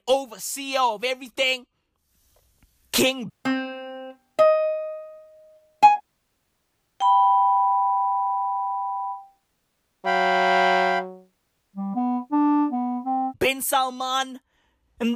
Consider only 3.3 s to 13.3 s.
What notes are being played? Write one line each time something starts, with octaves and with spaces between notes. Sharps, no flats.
C4
D#5
G#5
G5 B5
F#3 F5 G5 B5
G3
B3
D4
B3
C4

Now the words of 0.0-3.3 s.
overseer of everything, King